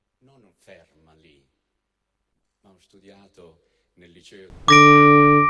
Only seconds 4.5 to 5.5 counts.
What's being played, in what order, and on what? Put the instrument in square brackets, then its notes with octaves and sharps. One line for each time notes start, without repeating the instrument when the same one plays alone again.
[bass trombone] D3 [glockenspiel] D6 A#6 D7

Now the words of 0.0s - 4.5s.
non ferma lì, ma ho studiato nel liceo